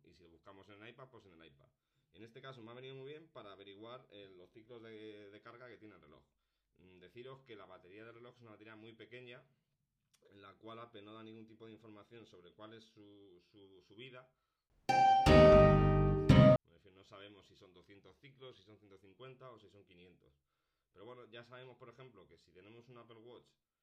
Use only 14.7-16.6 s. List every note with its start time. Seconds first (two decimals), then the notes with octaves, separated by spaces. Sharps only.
14.89 G5
15.26 G#1 D#2 A3 B3 D#4 G4
15.52 G1
16.29 D#2 C3 D#3 G3 B3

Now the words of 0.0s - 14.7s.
Y si lo buscamos en el iPad, pues en el iPad. En este caso me ha venido muy bien para averiguar eh, los ciclos de, carga que tiene el reloj. Mm, deciros que la batería del reloj es una batería muy pequeña, en la cual Apple no da ningún tipo de información sobre cuál es su, vida.